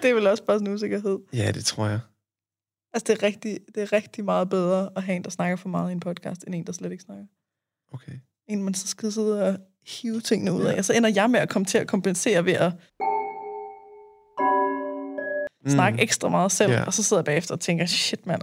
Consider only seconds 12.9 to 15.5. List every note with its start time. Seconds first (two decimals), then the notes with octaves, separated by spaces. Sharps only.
13.00 G#4 G5 A5
14.37 C#4 G4 D5 B5 C6
15.18 D5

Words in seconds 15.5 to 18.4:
mm. snakke ekstra meget selv. Ja. Og så sidder jeg bagefter og tænker, shit mand.